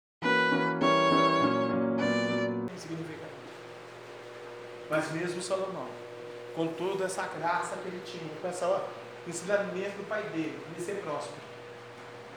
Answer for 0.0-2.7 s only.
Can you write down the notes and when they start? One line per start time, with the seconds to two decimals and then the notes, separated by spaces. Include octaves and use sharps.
0.22 E3 A#3 C#4 F#4 A#4 B4
0.51 E3 A#3 C#4 F#4 A#4
0.81 E3 G3 C#4 E4 A#4 C#5
1.11 E3 G3 C#4 E4 A#4
1.40 A#2 F#3 A#3 C#4
1.69 A#2 F#3 A#3 C#4
1.99 A#2 F#3 B3 D5
2.28 A#2 F#3 B3